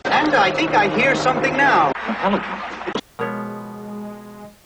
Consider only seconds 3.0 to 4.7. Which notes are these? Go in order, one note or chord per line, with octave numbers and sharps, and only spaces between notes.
B2 F3 G#3 B3 A#4 C#5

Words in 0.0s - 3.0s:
And I think I hear something now. A pelican.